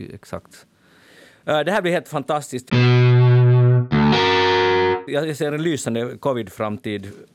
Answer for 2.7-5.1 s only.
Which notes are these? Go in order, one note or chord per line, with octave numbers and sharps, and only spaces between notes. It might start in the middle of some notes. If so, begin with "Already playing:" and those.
B2
D2
F#4 A#4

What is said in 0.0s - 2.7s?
Exakt. Eh, det här blir helt fantastiskt.